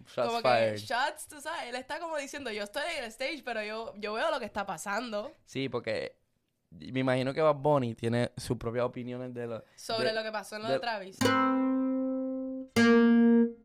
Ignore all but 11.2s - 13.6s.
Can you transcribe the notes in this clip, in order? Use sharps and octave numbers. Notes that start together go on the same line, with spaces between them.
C4 B4
A#3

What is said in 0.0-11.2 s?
Shots como fired. que shots, tú sabes. Él está como diciendo, yo estoy en el stage, pero yo, yo veo lo que está pasando Sí, porque me imagino que Bad Bunny tiene sus propias opiniones de lo, sobre de- lo que pasó en lo de, Travis.